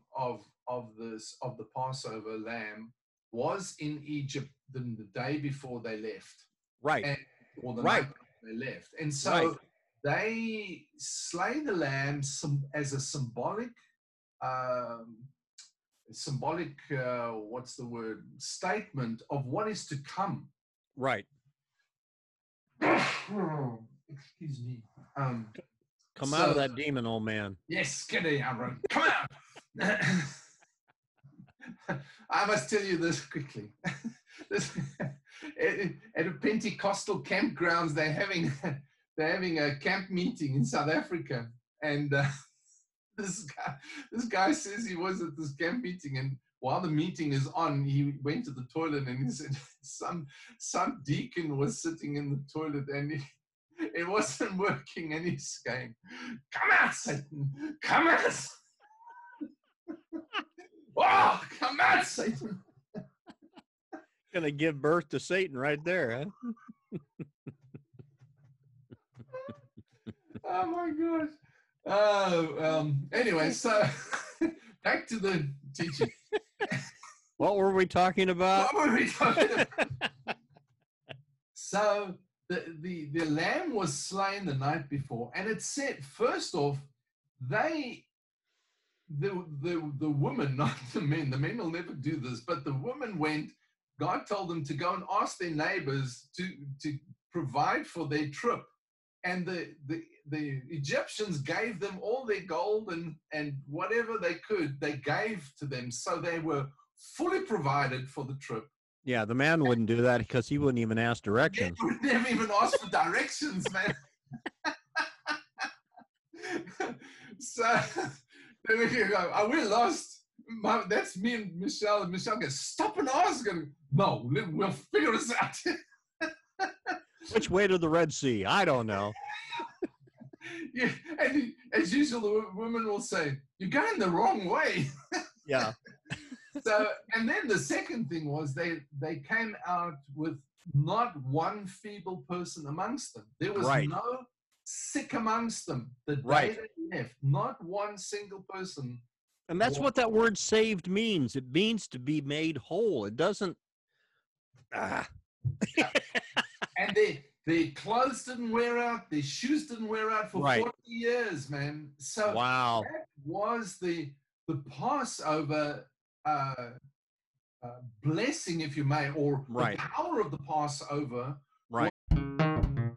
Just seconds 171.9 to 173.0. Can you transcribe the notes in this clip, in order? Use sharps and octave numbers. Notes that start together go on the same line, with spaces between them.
D#3
C#3
D#3
A#2
C#3
A#2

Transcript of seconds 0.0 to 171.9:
of of this of the passover lamb was in egypt the, the day before they left Right. and- or the Right. night they left and so Right. they slay the lamb as a symbolic um symbolic uh, what's the word statement of what is to come Right. excuse me um Come out of that demon, old man. yes get it Aaron. come out I must tell you this quickly. this, at, at a Pentecostal campgrounds, they're having they're having a camp meeting in South Africa, and uh, this guy this guy says he was at this camp meeting, and while the meeting is on, he went to the toilet and he said some some deacon was sitting in the toilet and he, it wasn't working, and he's going, "Come out, Satan! Come out!" Oh, come out, Satan! Gonna give birth to Satan right there, huh? Oh my gosh. Oh, um, anyway, so back to the teaching. What were we talking about? What were we talking about? so the, the the lamb was slain the night before, and it said first off, they the the the woman, not the men. The men will never do this, but the woman went. God told them to go and ask their neighbors to to provide for their trip, and the the the Egyptians gave them all their gold and and whatever they could. They gave to them, so they were fully provided for the trip. Yeah, the man wouldn't do that because he wouldn't even ask directions. would never even ask for directions, man. so then we can go, oh, we're lost. My, that's me and Michelle. And Michelle goes, stop and ask. And, no, we'll figure this out. Which way to the Red Sea? I don't know. yeah, and as usual, the wo- woman will say, you're going the wrong way. Yeah. so and then the second thing was they they came out with not one feeble person amongst them there was Right. no sick amongst them the day Right. they left not one single person And that's what that word saved means. It means to be made whole. It doesn't ah, and their their clothes didn't wear out their shoes didn't wear out for Right. 40 years man so wow. that was the the passover uh, uh, blessing if you may or Right. the power of the passover right.